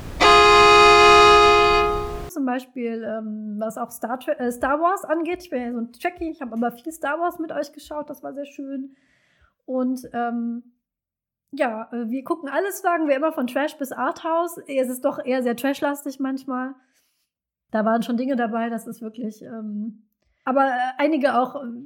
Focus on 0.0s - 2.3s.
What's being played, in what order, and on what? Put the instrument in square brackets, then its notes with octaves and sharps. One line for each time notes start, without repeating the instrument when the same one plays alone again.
[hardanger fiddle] F4 G#4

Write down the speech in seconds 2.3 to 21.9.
Zum Beispiel, ähm, was auch Star, äh, Star Wars angeht. Ich bin ja so ein Trekkie, ich habe aber viel Star Wars mit euch geschaut, das war sehr schön. Und ähm, ja, äh, wir gucken alles, sagen wir immer, von Trash bis Arthouse. Es ist doch eher sehr trashlastig manchmal. Da waren schon Dinge dabei, das ist wirklich. Ähm, aber äh, einige auch, äh,